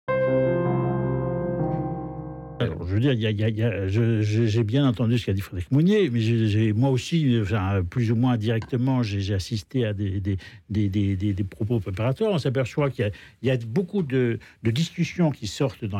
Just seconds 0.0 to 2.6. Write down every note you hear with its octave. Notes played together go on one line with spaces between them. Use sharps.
C2 C5
C3
F3
C2
C2
C3
F3
C2
D#3
D#3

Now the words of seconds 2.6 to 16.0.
Alors, je veux dire, j'ai bien entendu ce qu'a dit Frédéric Mounier, mais j'ai- moi aussi, enfin, plus ou moins directement, j'ai assisté à des, des, des, des- propos préparatoires. On s'aperçoit qu'il y a, il y a beaucoup de, de discussions qui sortent dans